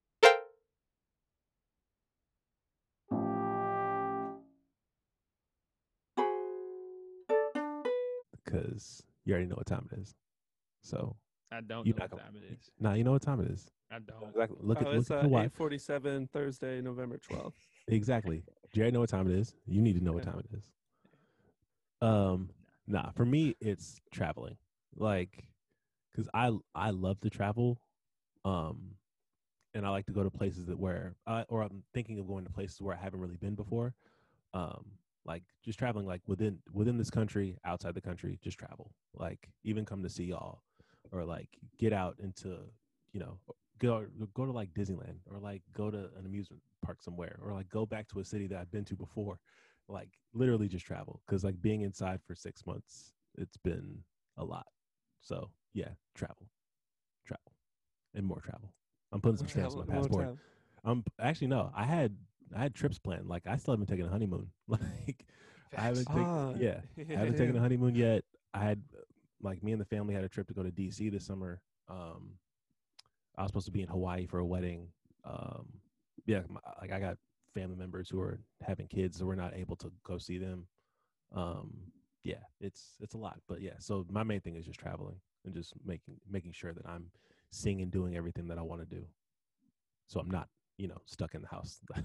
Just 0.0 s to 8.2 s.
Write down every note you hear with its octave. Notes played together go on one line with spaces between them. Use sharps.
A4 A#4 C5 F5 G5
A1 F3 G4
F#4 G#4 C5 B5
A4 D5
D4
B4